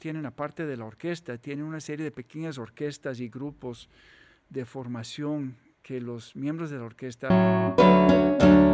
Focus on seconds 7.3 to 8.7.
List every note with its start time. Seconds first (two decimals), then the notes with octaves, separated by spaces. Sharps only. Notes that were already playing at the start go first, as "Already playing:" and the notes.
Already playing: A2 F#3 C#4
7.78 D2 D3 F#3 A3 C#4 B4
8.09 C#4
8.40 D2 D3 F#3 A3 C#4 D4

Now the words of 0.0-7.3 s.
tienen, aparte de la orquesta, tienen una serie de pequeñas orquestas y grupos de formación que los miembros de la orquesta